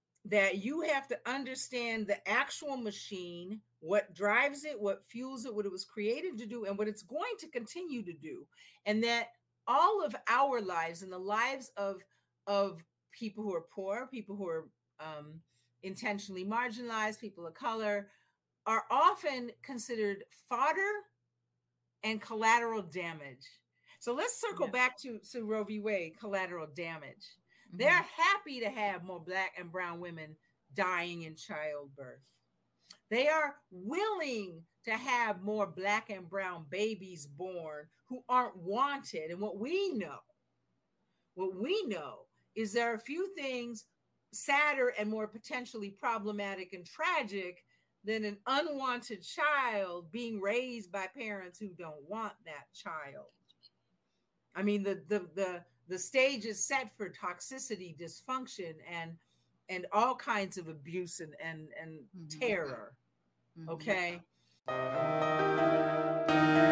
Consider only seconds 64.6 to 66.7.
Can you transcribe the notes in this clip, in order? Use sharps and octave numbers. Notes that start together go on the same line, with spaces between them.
C3 D#5
C3
D#3 E5
D#5
G4
E4
D#3 D#4
E4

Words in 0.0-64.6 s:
that you have to understand the actual machine, what drives it, what fuels it, what it was created to do, and what it's going to continue to do. And that all of our lives and the lives of of people who are poor, people who are um, intentionally marginalized, people of color, are often considered fodder and collateral damage. So let's circle Yeah. back to, to Roe v. Wade, collateral damage. Mm-hmm. They're happy to have more black and brown women dying in childbirth. They are willing to have more black and brown babies born who aren't wanted. And what we know, what we know is there are a few things sadder and more potentially problematic and tragic than an unwanted child being raised by parents who don't want that child. I mean, the the the the stage is set for toxicity, dysfunction, and and all kinds of abuse and and, and Mhm. terror. Mhm. Okay,